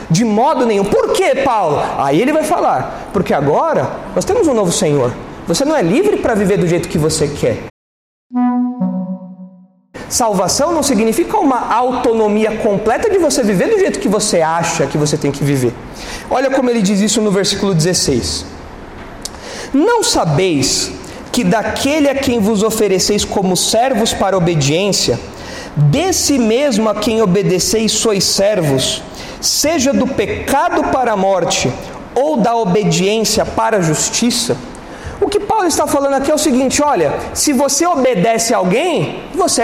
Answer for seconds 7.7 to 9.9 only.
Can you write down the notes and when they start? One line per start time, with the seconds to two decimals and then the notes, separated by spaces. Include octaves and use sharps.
8.33 B3
8.80 F#3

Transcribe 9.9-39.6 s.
Salvação não significa uma autonomia completa de você viver do jeito que você acha que você tem que viver. Olha como ele diz isso no versículo 16. Não sabeis que daquele a quem vos ofereceis como servos para obediência, desse mesmo a quem obedeceis sois servos, seja do pecado para a morte ou da obediência para a justiça? Que Paulo está falando aqui é o seguinte: olha, se você obedece a alguém, você